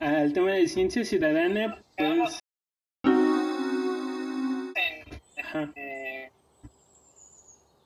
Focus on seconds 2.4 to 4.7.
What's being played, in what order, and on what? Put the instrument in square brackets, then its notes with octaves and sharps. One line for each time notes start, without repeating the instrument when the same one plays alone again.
[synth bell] C4 C#4 D#4 F#4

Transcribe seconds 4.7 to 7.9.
En,